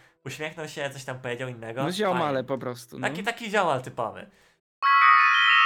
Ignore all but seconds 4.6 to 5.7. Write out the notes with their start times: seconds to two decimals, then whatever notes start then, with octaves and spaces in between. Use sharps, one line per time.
4.83 C#6 E6 F6 G#6 B6
5.01 D#6 F#6 A#6 C#7 D7
5.16 A6 D#7
5.31 F6 A#6 B6 G7
5.48 E6 A#6 E7 F7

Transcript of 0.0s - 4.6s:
uśmiechnął się, coś tam powiedział innego. No ziomale po prostu. No. Taki, taki ziomal typowy.